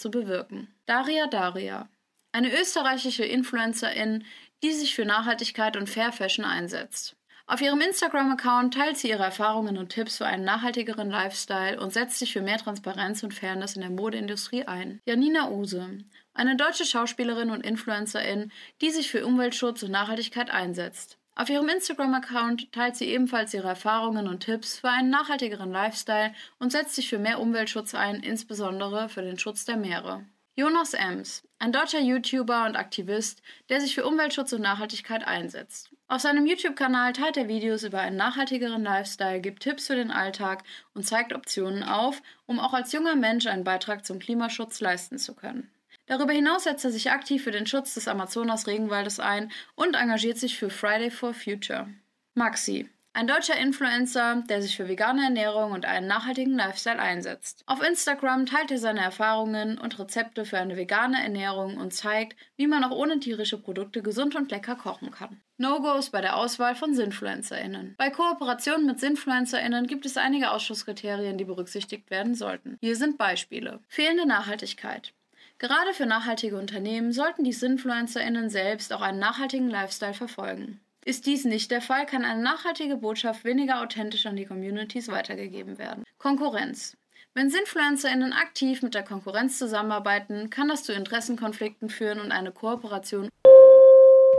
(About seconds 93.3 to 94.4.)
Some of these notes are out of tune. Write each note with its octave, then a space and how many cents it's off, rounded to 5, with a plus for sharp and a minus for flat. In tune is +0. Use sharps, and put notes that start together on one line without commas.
C5 +20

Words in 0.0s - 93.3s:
zu bewirken. Daria Daria. Eine österreichische Influencerin, die sich für Nachhaltigkeit und Fair Fashion einsetzt. Auf ihrem Instagram-Account teilt sie ihre Erfahrungen und Tipps für einen nachhaltigeren Lifestyle und setzt sich für mehr Transparenz und Fairness in der Modeindustrie ein. Janina Use, eine deutsche Schauspielerin und Influencerin, die sich für Umweltschutz und Nachhaltigkeit einsetzt. Auf ihrem Instagram-Account teilt sie ebenfalls ihre Erfahrungen und Tipps für einen nachhaltigeren Lifestyle und setzt sich für mehr Umweltschutz ein, insbesondere für den Schutz der Meere. Jonas Ems, ein deutscher YouTuber und Aktivist, der sich für Umweltschutz und Nachhaltigkeit einsetzt. Auf seinem YouTube-Kanal teilt er Videos über einen nachhaltigeren Lifestyle, gibt Tipps für den Alltag und zeigt Optionen auf, um auch als junger Mensch einen Beitrag zum Klimaschutz leisten zu können. Darüber hinaus setzt er sich aktiv für den Schutz des Amazonas-Regenwaldes ein und engagiert sich für Friday for Future. Maxi, ein deutscher Influencer, der sich für vegane Ernährung und einen nachhaltigen Lifestyle einsetzt. Auf Instagram teilt er seine Erfahrungen und Rezepte für eine vegane Ernährung und zeigt, wie man auch ohne tierische Produkte gesund und lecker kochen kann. No-Gos bei der Auswahl von SinfluencerInnen. Bei Kooperationen mit SinfluencerInnen gibt es einige Ausschusskriterien, die berücksichtigt werden sollten. Hier sind Beispiele. Fehlende Nachhaltigkeit. Gerade für nachhaltige Unternehmen sollten die SinfluencerInnen selbst auch einen nachhaltigen Lifestyle verfolgen. Ist dies nicht der Fall, kann eine nachhaltige Botschaft weniger authentisch an die Communities weitergegeben werden. Konkurrenz. Wenn SinfluencerInnen aktiv mit der Konkurrenz zusammenarbeiten, kann das zu Interessenkonflikten führen und eine Kooperation